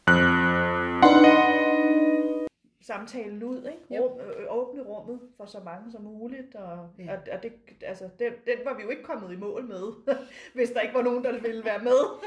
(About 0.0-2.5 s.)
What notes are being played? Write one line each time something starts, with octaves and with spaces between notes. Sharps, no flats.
F2 F#6
D4 D#4 B4 F#5 C6
D#5